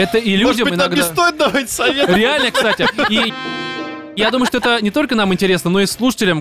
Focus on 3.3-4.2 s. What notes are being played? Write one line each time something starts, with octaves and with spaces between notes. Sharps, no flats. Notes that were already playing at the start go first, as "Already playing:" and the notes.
Already playing: D#3 A#3 C4 F4
D#3 A#3 F4
A#3 D#4 A#4 D5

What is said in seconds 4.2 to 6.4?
я думаю, что это не только нам интересно, но и слушателям,